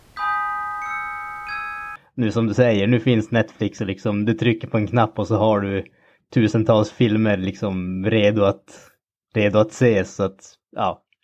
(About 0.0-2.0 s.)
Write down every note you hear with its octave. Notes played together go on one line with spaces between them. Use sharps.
G#5 B5 D#6 G6 B6
E6 G6 C#7
E6 G#6 D#7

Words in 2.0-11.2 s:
Nu som du säger, nu finns Netflix och liksom du trycker på en knapp och så har du tusentals filmer liksom redo att, redo att ses. Så att, ja,